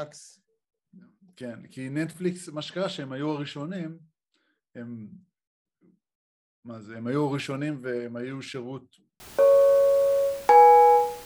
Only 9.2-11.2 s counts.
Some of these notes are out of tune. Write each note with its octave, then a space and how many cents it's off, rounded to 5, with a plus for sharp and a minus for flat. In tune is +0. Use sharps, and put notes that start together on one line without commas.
A#4 -30 C#5 +0
B4 -30 G#5 +0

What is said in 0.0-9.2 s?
Max. כן, כי נטפליקס, מה שקרה שהם היו הראשונים, הם, מה זה, הם היו הראשונים והם היו שירות